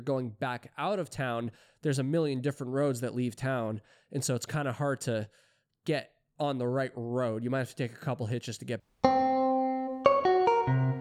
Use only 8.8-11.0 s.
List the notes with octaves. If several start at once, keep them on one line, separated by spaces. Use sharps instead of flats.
C4
C#5
F#4
A#4
C3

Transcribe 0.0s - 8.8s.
going back out of town, there's a million different roads that leave town. And so it's kind of hard to get on the right road. You might have to take a couple hitches to get